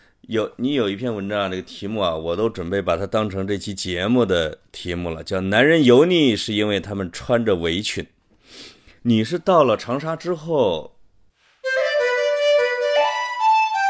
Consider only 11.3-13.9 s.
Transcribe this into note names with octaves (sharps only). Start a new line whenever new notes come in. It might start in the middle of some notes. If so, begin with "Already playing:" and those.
C5
E5
D5
B4
D5
D5
B4
D5
A5
B5
A5
G5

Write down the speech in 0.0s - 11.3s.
有你有一篇文章，这个题目啊，我都准备把它当成这期节目的题目了，叫“男人油腻是因为他们穿着围裙”。你是到了长沙之后，